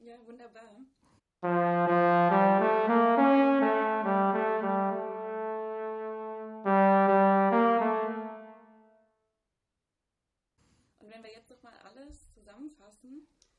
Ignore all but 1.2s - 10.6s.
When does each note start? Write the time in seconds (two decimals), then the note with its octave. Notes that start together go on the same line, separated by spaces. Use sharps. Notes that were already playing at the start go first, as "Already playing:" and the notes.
1.44 F3
1.87 F3
2.31 G3
2.60 A3
2.88 A#3
3.17 C#4
3.61 A3
4.04 G3
4.33 A3
4.62 G3
4.92 A3
6.66 G3
7.08 G3
7.52 A#3
7.81 A3